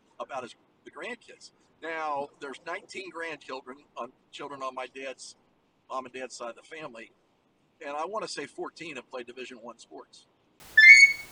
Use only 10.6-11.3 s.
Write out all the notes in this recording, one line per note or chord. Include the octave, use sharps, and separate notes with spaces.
A6
C7
C#7